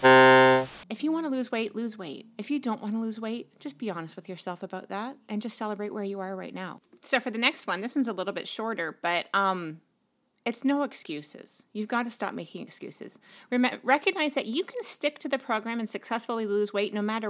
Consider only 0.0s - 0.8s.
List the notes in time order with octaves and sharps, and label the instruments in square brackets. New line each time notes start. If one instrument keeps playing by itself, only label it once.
[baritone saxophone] C3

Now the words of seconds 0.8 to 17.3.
If you want to lose weight, lose weight. If you don't want to lose weight, just be honest with yourself about that and just celebrate where you are right now. So for the next one, this one's a little bit shorter, but um it's no excuses. You've got to stop making excuses. Rem- recognize that you can stick to the program and successfully lose weight no matter